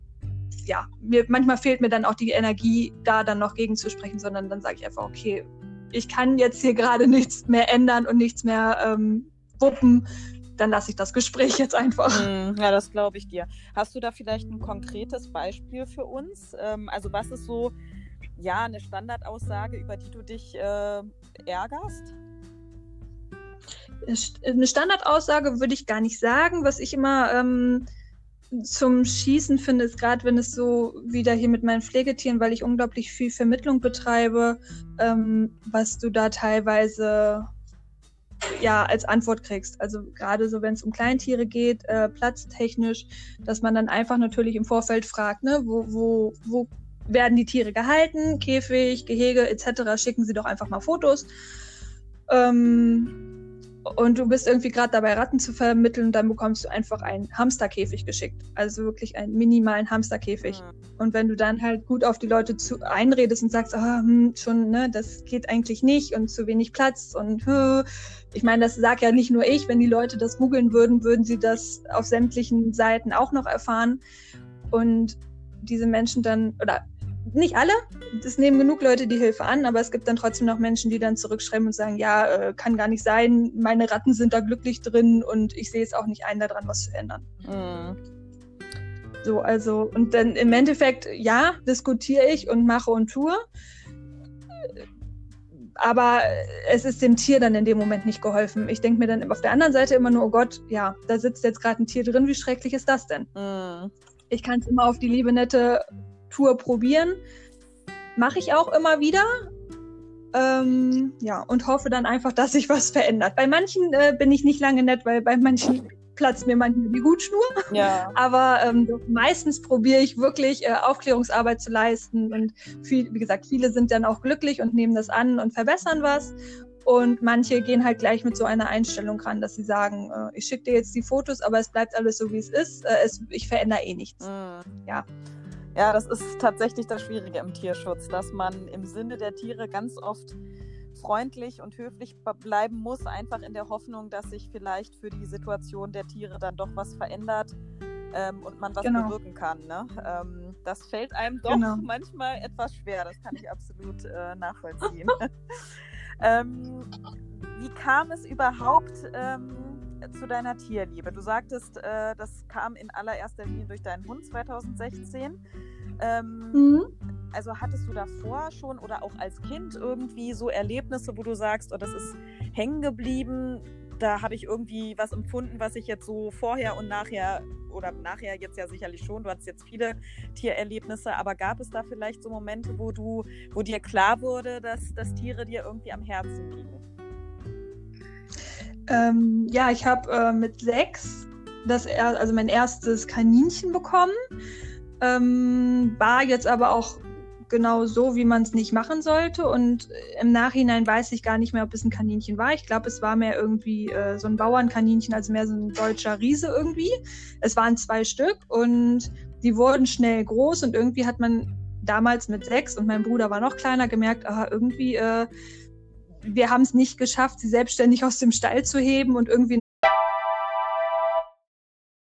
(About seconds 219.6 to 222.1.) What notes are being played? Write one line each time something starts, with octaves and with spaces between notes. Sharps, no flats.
E5 G5 A5 B5 D6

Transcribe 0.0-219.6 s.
ja, mir, manchmal fehlt mir dann auch die Energie, da dann noch gegenzusprechen, sondern dann sage ich einfach, okay, ich kann jetzt hier gerade nichts mehr ändern und nichts mehr ähm, wuppen, dann lasse ich das Gespräch jetzt einfach. Mm, ja, das glaube ich dir. Hast du da vielleicht ein konkretes Beispiel für uns? Ähm, also was ist so, ja, eine Standardaussage, über die du dich äh, ärgerst? eine Standardaussage würde ich gar nicht sagen. Was ich immer ähm, zum Schießen finde, ist gerade, wenn es so wieder hier mit meinen Pflegetieren, weil ich unglaublich viel Vermittlung betreibe, ähm, was du da teilweise ja als Antwort kriegst. Also gerade so, wenn es um Kleintiere geht, äh, platztechnisch, dass man dann einfach natürlich im Vorfeld fragt, ne, wo, wo, wo werden die Tiere gehalten, Käfig, Gehege etc. Schicken Sie doch einfach mal Fotos. Ähm, und du bist irgendwie gerade dabei, Ratten zu vermitteln und dann bekommst du einfach einen Hamsterkäfig geschickt. Also wirklich einen minimalen Hamsterkäfig. Mhm. Und wenn du dann halt gut auf die Leute zu einredest und sagst, oh, hm, schon, ne, das geht eigentlich nicht und zu wenig Platz und huh. ich meine, das sag ja nicht nur ich, wenn die Leute das googeln würden, würden sie das auf sämtlichen Seiten auch noch erfahren. Und diese Menschen dann, oder nicht alle, es nehmen genug Leute die Hilfe an, aber es gibt dann trotzdem noch Menschen, die dann zurückschreiben und sagen, ja, äh, kann gar nicht sein, meine Ratten sind da glücklich drin und ich sehe es auch nicht ein, daran was zu ändern. Mhm. So, also, und dann im Endeffekt, ja, diskutiere ich und mache und tue. Aber es ist dem Tier dann in dem Moment nicht geholfen. Ich denke mir dann auf der anderen Seite immer nur, oh Gott, ja, da sitzt jetzt gerade ein Tier drin, wie schrecklich ist das denn? Mhm. Ich kann es immer auf die liebe, nette Tour probieren. Mache ich auch immer wieder. Ähm, ja, und hoffe dann einfach, dass sich was verändert. Bei manchen äh, bin ich nicht lange nett, weil bei manchen platzt mir manchmal die Hutschnur. Ja. Aber ähm, meistens probiere ich wirklich äh, Aufklärungsarbeit zu leisten. Und viel, wie gesagt, viele sind dann auch glücklich und nehmen das an und verbessern was. Und manche gehen halt gleich mit so einer Einstellung ran, dass sie sagen, äh, ich schicke dir jetzt die Fotos, aber es bleibt alles so, wie es ist. Äh, es, ich verändere eh nichts. Mhm. Ja. Ja, das ist tatsächlich das Schwierige im Tierschutz, dass man im Sinne der Tiere ganz oft freundlich und höflich bleiben muss, einfach in der Hoffnung, dass sich vielleicht für die Situation der Tiere dann doch was verändert ähm, und man was genau. bewirken kann. Ne? Ähm, das fällt einem doch genau. manchmal etwas schwer, das kann ich absolut äh, nachvollziehen. ähm, wie kam es überhaupt ähm, zu deiner Tierliebe? Du sagtest, äh, das kam in allererster Linie durch deinen Hund 2016. Ähm, mhm. Also hattest du davor schon oder auch als Kind irgendwie so Erlebnisse, wo du sagst, oh, das ist hängen geblieben, da habe ich irgendwie was empfunden, was ich jetzt so vorher und nachher oder nachher jetzt ja sicherlich schon, du hattest jetzt viele Tiererlebnisse, aber gab es da vielleicht so Momente, wo du, wo dir klar wurde, dass, dass Tiere dir irgendwie am Herzen liegen? Ähm, ja, ich habe äh, mit sechs das er, also mein erstes Kaninchen bekommen. Ähm, war jetzt aber auch genau so, wie man es nicht machen sollte. Und im Nachhinein weiß ich gar nicht mehr, ob es ein Kaninchen war. Ich glaube, es war mehr irgendwie äh, so ein Bauernkaninchen, also mehr so ein deutscher Riese irgendwie. Es waren zwei Stück und die wurden schnell groß und irgendwie hat man damals mit sechs und mein Bruder war noch kleiner gemerkt, aha, irgendwie äh, wir haben es nicht geschafft, sie selbstständig aus dem Stall zu heben und irgendwie in